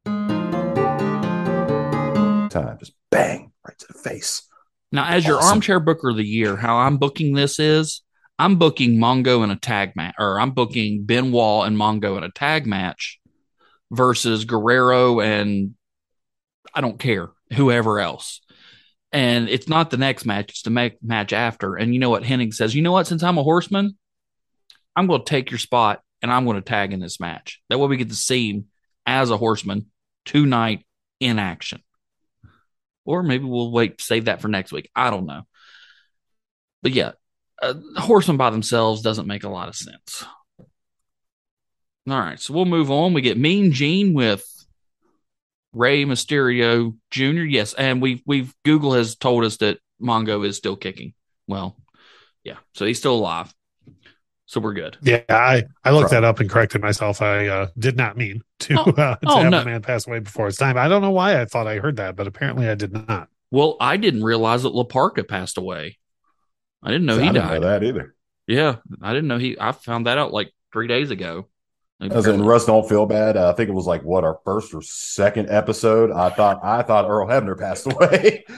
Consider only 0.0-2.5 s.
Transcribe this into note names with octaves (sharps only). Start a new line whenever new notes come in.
G#3
F3 D#4
D#2 F4
D3 G4
G#3 G4
F3
D#2 G4
D3
D#2 G#4
G#3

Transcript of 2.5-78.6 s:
time, just bang right to the face. Now, as your armchair booker of the year, how I'm booking this is I'm booking Mongo in a tag match, or I'm booking Benoit and Mongo in a tag match versus Guerrero and I don't care whoever else. And it's not the next match; it's the ma- match after. And you know what Hennig says? You know what? Since I'm a horseman, I'm going to take your spot and I'm going to tag in this match. That way, we get to see him as a horseman tonight in action. Or maybe we'll wait, save that for next week. I don't know. But yeah, uh, horsemen by themselves doesn't make a lot of sense. All right, so we'll move on. We get Mean Gene with Rey Mysterio Jr. Yes, and we've we've Google has told us that Mongo is still kicking. Well, yeah, so he's still alive. So we're good. Yeah, I, I looked Right. that up and corrected myself. I uh, did not mean to, Oh. uh, to Oh, have no. the man pass away before his time. I don't know why I thought I heard that, but apparently I did not. Well, I didn't realize that La Parka passed away. I didn't know I he didn't died. know that either. Yeah, I didn't know he. I found that out like three days ago. Like, As in Russ, don't feel bad. Uh, I think it was like what our first or second episode. I thought I thought Earl Hebner passed away.